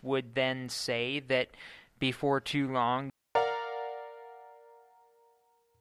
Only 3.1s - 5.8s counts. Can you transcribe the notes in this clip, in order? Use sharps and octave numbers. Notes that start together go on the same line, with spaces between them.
A#4 D5 F5 F#5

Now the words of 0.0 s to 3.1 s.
would then say that before too long